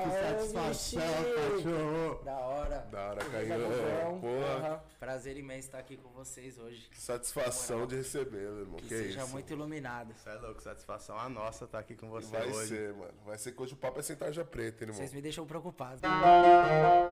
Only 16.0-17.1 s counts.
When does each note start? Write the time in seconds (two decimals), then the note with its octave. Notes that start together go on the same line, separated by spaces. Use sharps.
16.02 D#3 F#3
16.23 F3
16.42 F3
16.61 D#3
16.82 F3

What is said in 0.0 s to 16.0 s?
Que satisfação, cachorro. Da hora. Da hora. Gordão? Porra. Prazer imenso estar aqui com vocês hoje. Que satisfação de receber, meu irmão. Que, Que, seja isso? muito iluminado. Você é louco, satisfação a nossa tá aqui com você Vai hoje. ser, mano. Vai ser que hoje o papo é sem tarja preta, hein, irmão. Vocês me deixam preocupado,